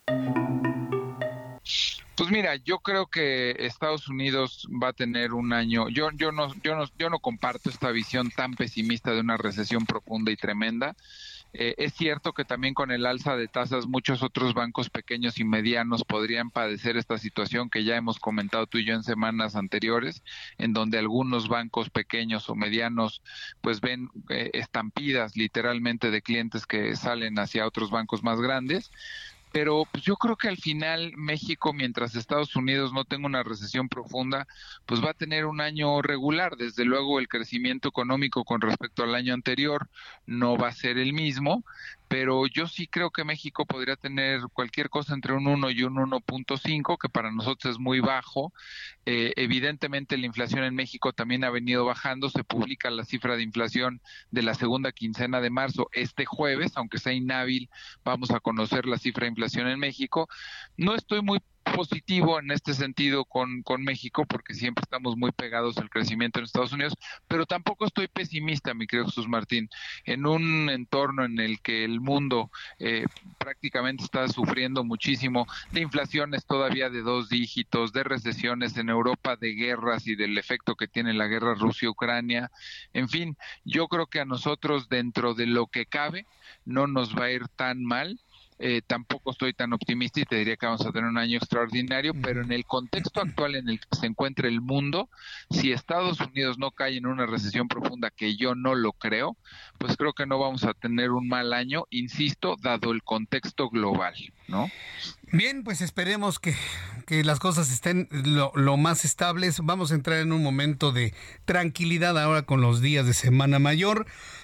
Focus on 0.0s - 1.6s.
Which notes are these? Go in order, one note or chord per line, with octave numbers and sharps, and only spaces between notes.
C3 D#5
B2
E4
C3
E4
G4
D#5